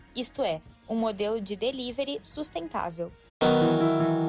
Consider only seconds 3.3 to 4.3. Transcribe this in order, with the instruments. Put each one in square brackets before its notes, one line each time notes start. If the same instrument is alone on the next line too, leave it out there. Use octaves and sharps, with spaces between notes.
[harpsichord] D#3 F#3 [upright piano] B3
[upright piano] E3
E4
E3